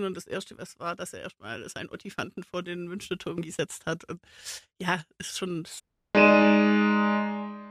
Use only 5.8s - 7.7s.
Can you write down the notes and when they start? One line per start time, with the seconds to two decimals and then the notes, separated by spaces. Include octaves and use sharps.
6.15 G#3 D#4 D5 D#7 E7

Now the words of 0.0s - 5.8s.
Und das erste, was war, dass er erstmal seinen Ottifanten vor den Münsterturm gesetzt hat. Und ja, ist schon,